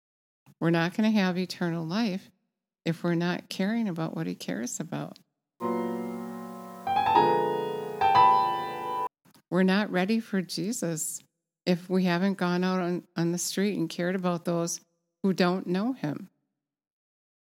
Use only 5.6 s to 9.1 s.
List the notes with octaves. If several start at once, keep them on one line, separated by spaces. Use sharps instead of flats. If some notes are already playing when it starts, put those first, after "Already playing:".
Already playing: A#2 F#3 B3 A#5 C6
G5
G#5
A5
D3 F3 G#3 B3 G#5 A#5
G5 A5
A5 B5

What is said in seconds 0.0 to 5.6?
We're not going to have eternal life if we're not caring about what He cares about.